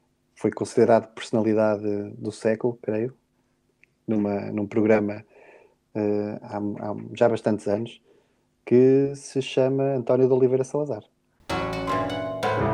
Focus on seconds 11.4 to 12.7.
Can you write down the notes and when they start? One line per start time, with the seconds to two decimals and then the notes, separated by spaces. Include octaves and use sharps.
11.49 A1 F#3 C#4 F#4
11.73 F#4
11.87 G2 A#2 E3 C6
12.09 F#5
12.43 A2 B4 C5 F#5
12.57 C2 C#3